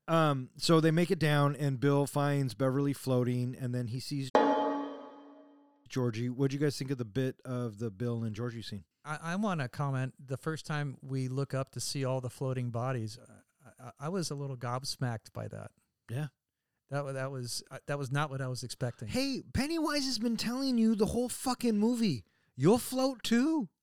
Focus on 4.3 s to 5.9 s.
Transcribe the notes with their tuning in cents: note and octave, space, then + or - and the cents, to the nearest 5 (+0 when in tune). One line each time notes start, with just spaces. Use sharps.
D4 -45 D#5 +5